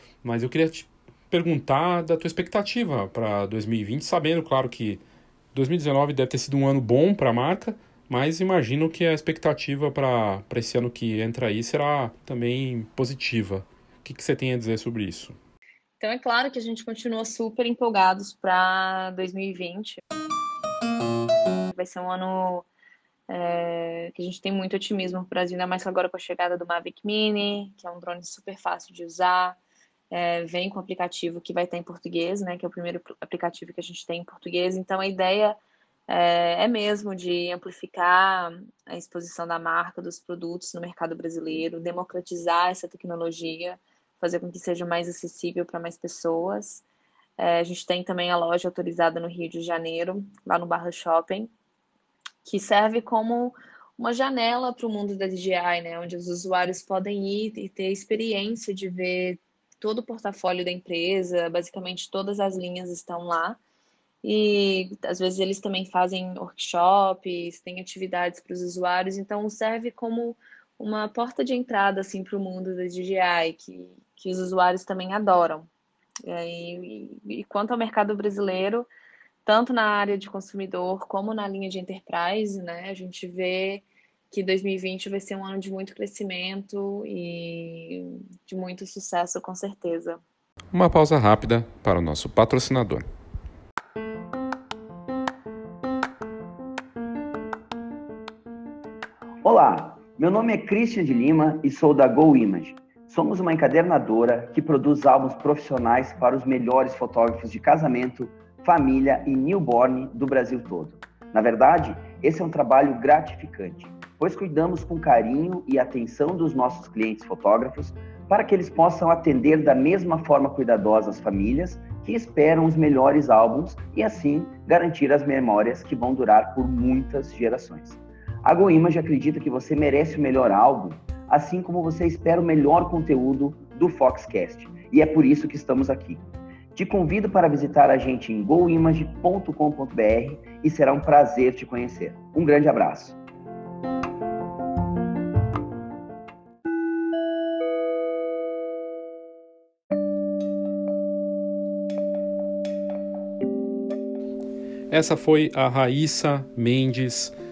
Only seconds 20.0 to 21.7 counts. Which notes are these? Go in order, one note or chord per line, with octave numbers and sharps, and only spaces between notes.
D#4
D6
D#5
A#3
A#2
E5
F#2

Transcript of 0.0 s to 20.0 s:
Mas eu queria te perguntar da tua expectativa para 2020, sabendo, claro, que 2019 deve ter sido um ano bom para a marca, mas imagino que a expectativa para esse ano que entra aí será também positiva. O que, que você tem a dizer sobre isso? Então, é claro que a gente continua super empolgados para 2020.